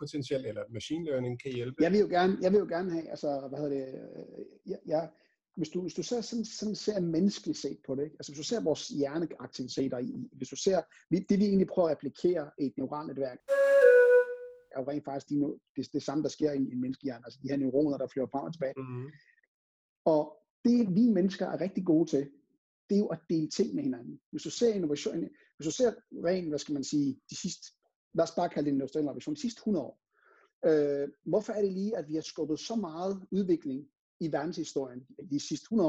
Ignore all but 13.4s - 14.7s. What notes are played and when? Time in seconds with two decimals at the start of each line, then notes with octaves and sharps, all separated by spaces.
13.49 C#5
13.82 B4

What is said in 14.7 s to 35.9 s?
er jo rent faktisk de, det, det samme, der sker i en menneskehjerne, altså de her neuroner, der flyver frem og tilbage. Mm-hmm. Og det vi mennesker er rigtig gode til, det er jo at dele ting med hinanden. Hvis du ser innovation, hvis du ser rent, hvad skal man sige, de sidste, lad os bare kalde det industriel innovation, de sidste 100 år, øh, hvorfor er det lige, at vi har skubbet så meget udvikling i verdenshistorien de sidste 100